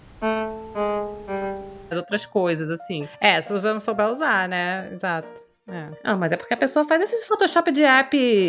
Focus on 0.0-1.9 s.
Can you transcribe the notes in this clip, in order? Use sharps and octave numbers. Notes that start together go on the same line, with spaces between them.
A3
G#3
G3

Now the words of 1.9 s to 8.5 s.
As outras coisas, assim. É, se você não souber usar, né? Exato. É. Ah, mas é porque a pessoa faz esse Photoshop de app